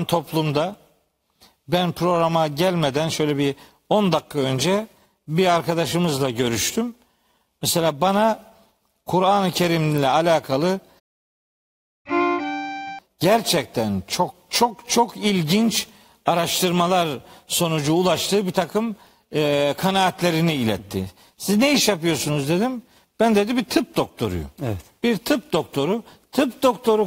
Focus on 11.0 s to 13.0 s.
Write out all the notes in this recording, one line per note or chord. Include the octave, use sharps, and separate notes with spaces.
D4 F4
G5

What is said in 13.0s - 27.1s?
gerçekten çok çok çok ilginç araştırmalar sonucu ulaştığı bir takım e, kanaatlerini iletti. Siz ne iş yapıyorsunuz dedim. Ben dedi bir tıp doktoruyum. Evet. Bir tıp doktoru. Tıp doktoru